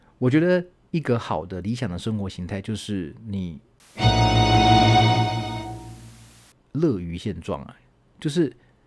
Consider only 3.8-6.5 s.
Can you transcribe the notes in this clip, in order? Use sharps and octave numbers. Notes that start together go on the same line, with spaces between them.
A#1 A2 D#4 F#5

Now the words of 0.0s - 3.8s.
我觉得一个好的理想的生活形态就是你